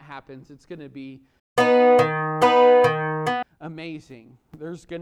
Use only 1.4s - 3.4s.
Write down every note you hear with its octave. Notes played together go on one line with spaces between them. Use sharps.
B3 D#4 B4
D#3
B3 D#4 B4
D#3
B3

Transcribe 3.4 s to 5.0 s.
amazing. There's going